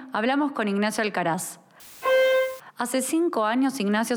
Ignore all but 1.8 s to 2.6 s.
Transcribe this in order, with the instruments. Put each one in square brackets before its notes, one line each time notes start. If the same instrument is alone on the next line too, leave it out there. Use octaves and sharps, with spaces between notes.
[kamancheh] C5